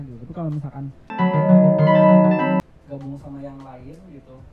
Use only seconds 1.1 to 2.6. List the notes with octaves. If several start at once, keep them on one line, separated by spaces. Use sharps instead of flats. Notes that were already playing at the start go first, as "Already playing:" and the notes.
Already playing: A3 C4 A5
F#3 B5
D#3
F#3
D#3
D#3 C6
B5
C4 A5
B5
F#3
F#3
A5
C4 B5